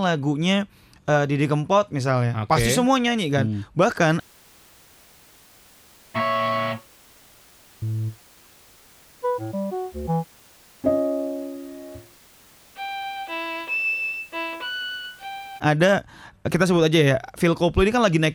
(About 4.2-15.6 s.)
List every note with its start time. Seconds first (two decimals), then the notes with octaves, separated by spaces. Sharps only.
6.15 A#2 C#5 E5 C#6
7.82 A2
9.24 B4
9.39 A2
9.53 G3
9.72 F#4
9.94 D2
10.07 E3
10.84 C#4 F4 C#5 D#5
12.76 G5
13.29 E4
13.69 E7
14.33 E4
14.62 F#6
15.19 G5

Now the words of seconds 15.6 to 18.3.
ada kita sebut aja ya, Phil Koplo ini kan lagi naik